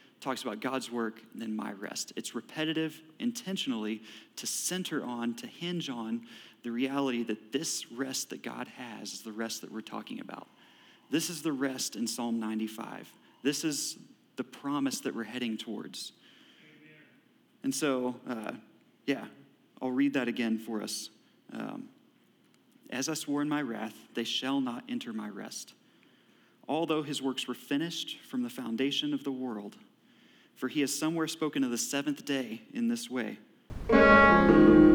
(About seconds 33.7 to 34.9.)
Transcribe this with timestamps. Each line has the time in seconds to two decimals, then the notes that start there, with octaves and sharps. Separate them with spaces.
33.89 A#3
33.93 G#3 C#4
34.12 G#3
34.30 F3
34.49 D#3
34.68 D#3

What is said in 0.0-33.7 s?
talks about God's work and then my rest. It's repetitive intentionally to center on, to hinge on the reality that this rest that God has is the rest that we're talking about. This is the rest in Psalm 95. This is the promise that we're heading towards. And so, uh, yeah, I'll read that again for us. Um, As I swore in my wrath, they shall not enter my rest. Although his works were finished from the foundation of the world, for he has somewhere spoken of the seventh day in this way,